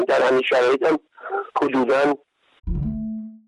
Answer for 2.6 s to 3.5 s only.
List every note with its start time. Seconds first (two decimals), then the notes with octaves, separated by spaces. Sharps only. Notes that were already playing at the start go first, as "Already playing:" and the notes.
2.67 F3
2.75 D3
2.83 A3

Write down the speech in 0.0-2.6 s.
در همین شرایط هم حدودا